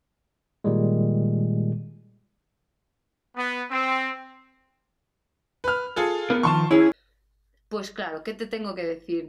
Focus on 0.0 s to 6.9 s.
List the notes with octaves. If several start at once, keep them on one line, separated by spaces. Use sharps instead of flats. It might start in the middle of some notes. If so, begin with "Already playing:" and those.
A#2 D#3 G3 G#3
B3
C4
B4 F6
F4 G#4 A4
B3 A#4
D#3 F3 A5 C6 C#6
C#4 E4 G#4